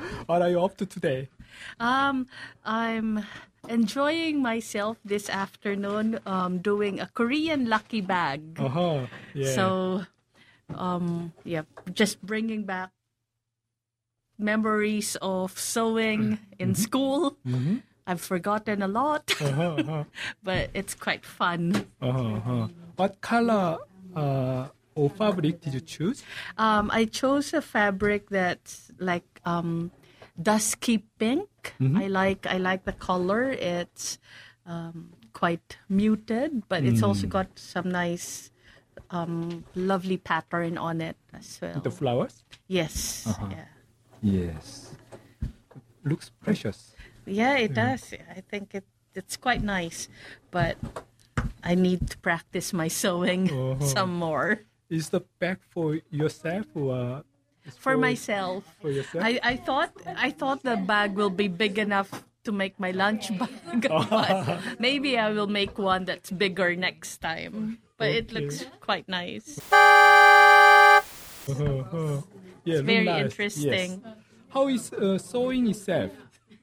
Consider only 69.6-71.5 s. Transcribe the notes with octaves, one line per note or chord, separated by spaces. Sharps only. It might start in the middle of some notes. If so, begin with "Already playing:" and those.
G#4 D5 G5